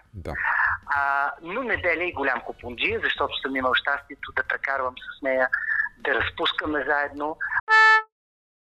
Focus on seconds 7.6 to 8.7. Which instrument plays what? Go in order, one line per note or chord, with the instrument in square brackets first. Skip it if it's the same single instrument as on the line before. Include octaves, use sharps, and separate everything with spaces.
[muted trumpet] A4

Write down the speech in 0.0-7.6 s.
Да. А, но неделя и голям купунджия, защото съм имал щастието да прекарвам с нея, да разпускаме заедно.